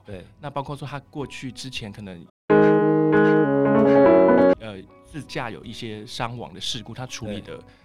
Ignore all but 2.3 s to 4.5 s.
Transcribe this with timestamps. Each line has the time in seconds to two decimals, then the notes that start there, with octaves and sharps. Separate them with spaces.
2.50 D#3 G#3
2.81 D#3
3.13 G#3
3.44 C#3
3.65 G#3
3.75 A3
3.85 C#4
3.96 C#4
4.06 F#2 E4
4.28 B3
4.38 C#4